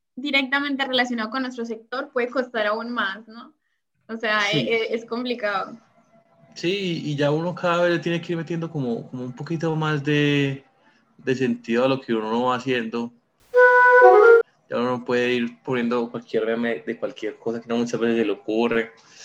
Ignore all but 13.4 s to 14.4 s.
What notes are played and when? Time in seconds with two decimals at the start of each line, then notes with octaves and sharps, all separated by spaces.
13.54 B4
14.03 F#4
14.12 G#4
14.22 A#4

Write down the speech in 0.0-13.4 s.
directamente relacionado con nuestro sector puede costar aún más, ¿no? O sea, e, e, es, complicado. Sí, y ya uno cada vez le tiene que ir metiendo como, como un poquito más de, de, sentido a lo que uno va haciendo.